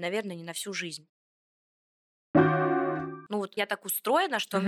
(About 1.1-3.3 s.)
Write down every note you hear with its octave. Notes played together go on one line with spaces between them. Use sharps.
D#3 C#4 F4 F#4 D6 G6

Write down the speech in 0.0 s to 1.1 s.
наверное, не на всю жизнь.